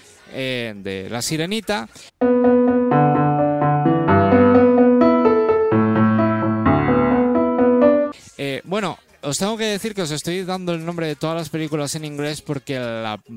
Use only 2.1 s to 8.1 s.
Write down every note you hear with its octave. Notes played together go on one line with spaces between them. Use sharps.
B3
B3
B3
D3
D3
D4
D3
E3
G2
B3
B3
B3
E4
A4
A4
A2
A2
E4
A2
D2
B3
B3
E4
B3
D4